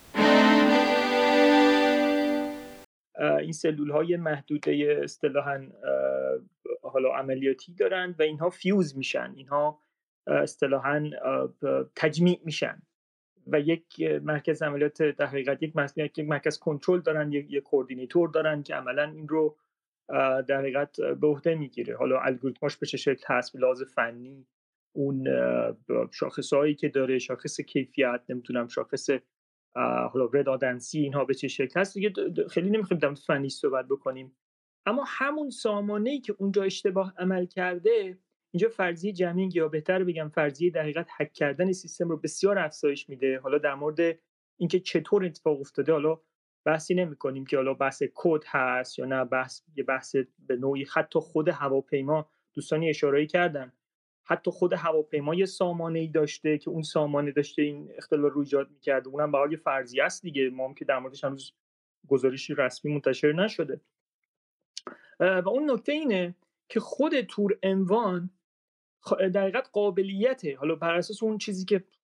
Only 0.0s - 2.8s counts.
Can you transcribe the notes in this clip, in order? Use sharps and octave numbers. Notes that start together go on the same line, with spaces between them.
A3 C4 D4 D#4
B3 D4 G4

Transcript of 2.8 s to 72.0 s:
این سلول های محدوده اصطلاحا حالا عملیاتی دارن و اینها fuse میشن. اینها اصطلاحا تجمیع میشن. و یک مرکز عملیات در حقیقت یک مرکز کنترل دارن یک, coordinator دارن که عملا این رو در حقیقت به عهده می‌گیره. حالا الگوریتماش به چه شکل هست لحاظ فنی اون شاخص هایی که داره شاخص کیفیت نمی‌تونم شاخص حالا ردادنسی اینها به چه شکل هست؟ دیگه خیلی نمی‌خوایم فنی صحبت بکنیم. اما همون سامانه ای که اونجا اشتباه عمل کرده اینجا فرضیه جمینگ یا بهتر بگم فرضیه در حقیقت هک کردن سیستم رو بسیار افزایش میده. حالا در مورد اینکه چطور اتفاق افتاده حالا بحثی نمی کنیم که حالا بحث کد هست یا نه بحث یه بحث به نوعی حتی خود هواپیما. دوستانی اشاره کردن. حتی خود هواپیما یه سامانه ای داشته که اون سامانه داشته این اختلال رو ایجاد می‌کرده اونم به حال فرضیه است دیگه. ما که در موردش هنوز گزارشی رسمی منتشر نشده. و اون نکته اینه که خود تور انوان در حقیقت قابلیته. حالا بر اساس اون چیزی که